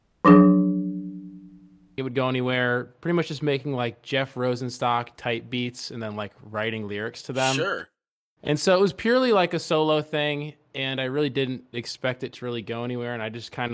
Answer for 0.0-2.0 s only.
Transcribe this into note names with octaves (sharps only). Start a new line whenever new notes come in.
F3 F#3 D4 G#4